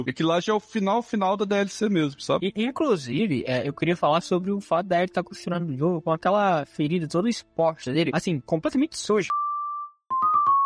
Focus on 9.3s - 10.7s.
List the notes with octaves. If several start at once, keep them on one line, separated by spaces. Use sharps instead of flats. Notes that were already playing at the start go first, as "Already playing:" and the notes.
Already playing: D6
C6
D#6
D6
C#6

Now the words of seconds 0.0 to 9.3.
E que lá já é o final, final da DLC mesmo, sabe? E, inclusive, é, eu queria falar sobre o fato da Ellie estar costurando o jogo com aquela ferida toda exposta dele, assim, completamente suja.